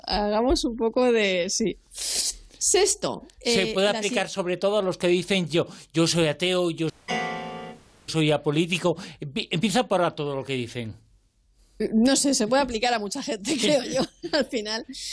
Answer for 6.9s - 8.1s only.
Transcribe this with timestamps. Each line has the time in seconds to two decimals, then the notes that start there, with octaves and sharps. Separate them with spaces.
7.08 A1 F2 F3 A#3 F#4 B5